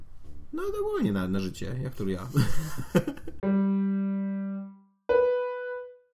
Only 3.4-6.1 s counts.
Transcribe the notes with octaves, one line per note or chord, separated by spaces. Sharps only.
G3
B4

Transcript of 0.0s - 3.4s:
No ogólnie na, na życie, jak to ja.